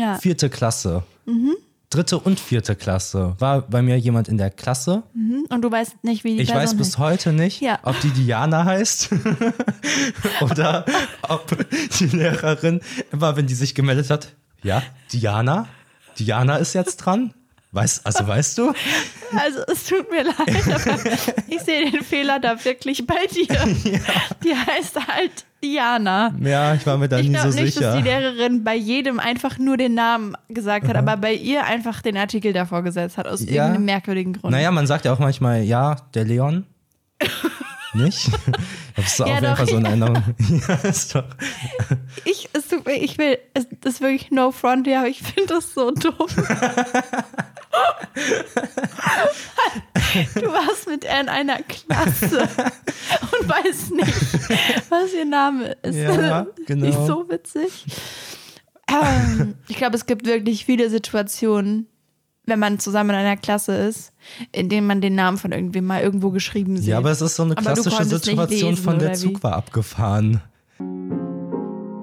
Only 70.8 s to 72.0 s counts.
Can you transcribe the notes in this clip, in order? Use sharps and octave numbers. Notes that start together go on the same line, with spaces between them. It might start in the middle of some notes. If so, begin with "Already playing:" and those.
Already playing: F#3 C#4 F#4
C#3 F3 C4
G#3 C4 F#4 A#4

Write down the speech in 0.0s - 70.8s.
Ja. Vierte Klasse. Dritte und vierte Klasse. War bei mir jemand in der Klasse. Und du weißt nicht, wie die Ich Person weiß bis heißt. heute nicht, Ja. ob die Diana heißt oder ob die Lehrerin immer, wenn die sich gemeldet hat, ja, Diana, Diana ist jetzt dran. Weißt, also weißt du? Also es tut mir leid, aber ich sehe den Fehler da wirklich bei dir. Die heißt halt Diana. Ja, ich war mir da Ich nie glaube so nicht, dass sicher. die Lehrerin bei jedem einfach nur den Namen gesagt hat, aber bei ihr einfach den Artikel davor gesetzt hat, aus Ja. irgendeinem merkwürdigen Grund. Naja, man sagt ja auch manchmal, ja, der Leon. Nicht? Das ist auf Ja, jeden doch, Fall so eine. Erinnerung. Ja, ist doch. Ich, es tut mir, ich will, es das ist wirklich no front, ja, aber ich finde das so dumm. du warst mit ihr in einer Klasse und weißt nicht, was ihr Name ist. Ja, genau. Nicht so witzig. Ähm, ich glaube, es gibt wirklich viele Situationen, wenn man zusammen in einer Klasse ist, in denen man den Namen von irgendwem mal irgendwo geschrieben sieht. Ja, aber es ist so eine Aber klassische Situation lesen, von der Zug war abgefahren.